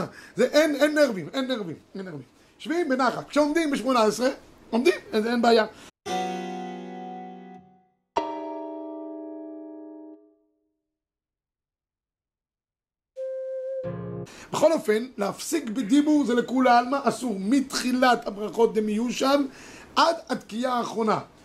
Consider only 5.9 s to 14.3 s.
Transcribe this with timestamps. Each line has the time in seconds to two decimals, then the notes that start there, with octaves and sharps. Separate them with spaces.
6.06 F#3 B3 C#4 F4 G4
8.17 D#4 G4 G#4 D5 E5 A#5
13.17 C5
13.83 C#2 A#2 F3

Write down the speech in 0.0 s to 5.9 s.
זה אין, אין נרבים, אין נרבים, אין נרבים. יושבים בנחת. כשעומדים ב-18, עומדים, אין בעיה.